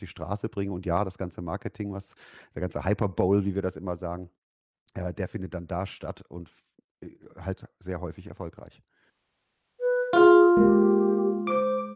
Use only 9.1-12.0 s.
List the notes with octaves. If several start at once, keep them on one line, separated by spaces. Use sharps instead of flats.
B4
F4 G#4
G#3 A#3 G4
C5 D6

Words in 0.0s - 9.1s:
die Straße bringen und ja, das ganze Marketing, was der ganze Hyperbowl, wie wir das immer sagen, äh, der findet dann da statt und äh, halt sehr häufig erfolgreich.